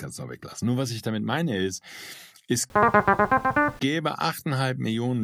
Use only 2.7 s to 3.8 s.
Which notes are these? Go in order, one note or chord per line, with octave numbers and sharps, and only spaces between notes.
G#3
A#3
G#3
G3
G#3
C4
C4
D4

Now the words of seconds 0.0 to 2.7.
kannst du noch weglassen. Nur was ich damit meine ist, es